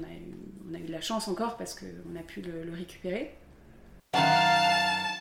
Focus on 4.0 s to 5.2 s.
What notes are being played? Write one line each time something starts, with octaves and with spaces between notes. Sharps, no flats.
F#2 D#3 F5 F#5 A5